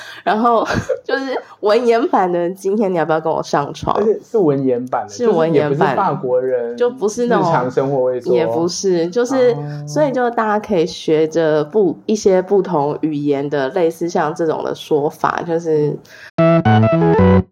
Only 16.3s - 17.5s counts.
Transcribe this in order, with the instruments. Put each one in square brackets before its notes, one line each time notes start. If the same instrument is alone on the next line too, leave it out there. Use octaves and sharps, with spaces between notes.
[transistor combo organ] E3 E5
A2 F#5
E5
E3
G#4
A4
F#2 B4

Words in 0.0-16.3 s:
然后就是文言版的。今天你要不要跟我上床？而且是文言版的，是文言版，是法国人，就不是那种日常生活会说，也不是，就是、哦、所以就大家可以学着不一些不同语言的，类似像这种的说法，就是。